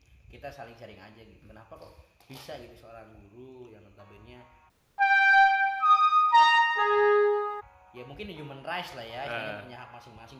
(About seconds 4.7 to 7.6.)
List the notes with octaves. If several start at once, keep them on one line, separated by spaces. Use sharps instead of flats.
G5
D#6
A#5
G#4